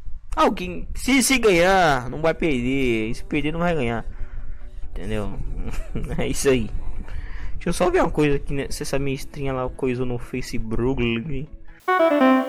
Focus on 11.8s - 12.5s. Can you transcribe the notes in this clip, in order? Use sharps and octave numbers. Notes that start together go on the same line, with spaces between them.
F#4
E4
D4
C4